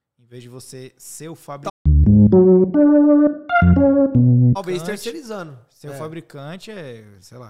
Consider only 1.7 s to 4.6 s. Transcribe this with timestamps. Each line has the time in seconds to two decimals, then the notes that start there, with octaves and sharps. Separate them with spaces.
1.86 D2
2.06 G#2
2.32 F#3
2.74 D4
3.49 F5
3.62 F2
3.76 C#4
4.15 B2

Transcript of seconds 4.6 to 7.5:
Talvez terceirizando. Ser o É. fabricante é, sei lá.